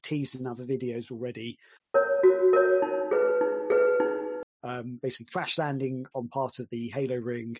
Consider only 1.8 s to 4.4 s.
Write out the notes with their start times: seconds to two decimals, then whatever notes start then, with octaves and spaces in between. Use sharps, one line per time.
1.94 A#4 C#5
2.23 F#4
2.53 A#4 C#5
2.82 D#4
3.11 G#4 B4
3.41 D#4
3.70 G#4 B4
4.00 D#4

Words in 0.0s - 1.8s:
of teased in other videos already.